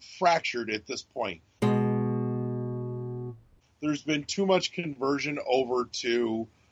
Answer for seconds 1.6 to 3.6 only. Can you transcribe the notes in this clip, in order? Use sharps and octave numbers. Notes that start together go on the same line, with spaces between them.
B2 G#3